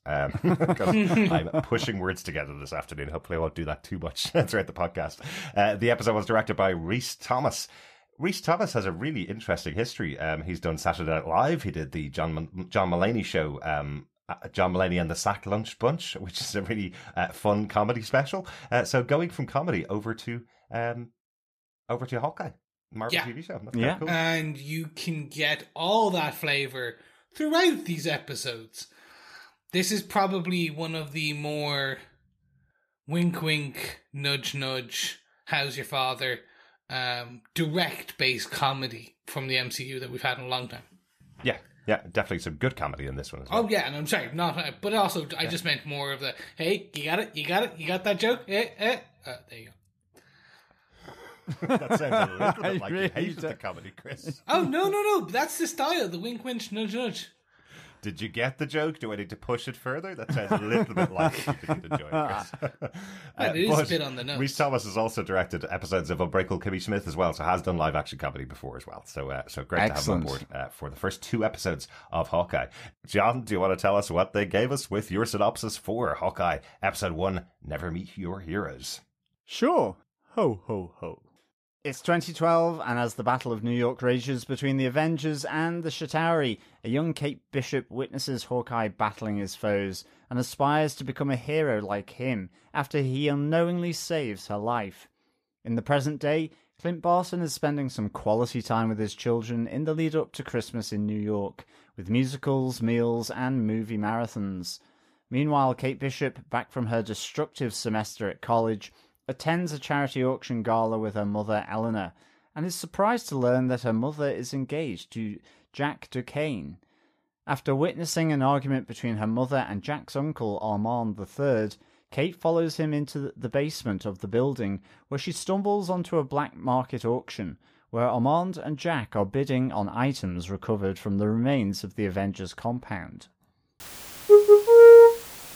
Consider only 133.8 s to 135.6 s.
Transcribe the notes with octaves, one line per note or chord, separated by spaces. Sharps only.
G#4
G#4
A#4